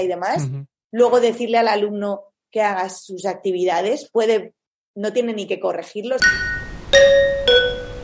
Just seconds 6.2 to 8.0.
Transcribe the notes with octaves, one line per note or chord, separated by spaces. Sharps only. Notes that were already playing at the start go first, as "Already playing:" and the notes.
F#6 A#6
C#5 A#6
B4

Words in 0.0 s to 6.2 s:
y demás. Luego decirle al alumno que haga sus actividades. Puede, no tiene ni que corregirlo,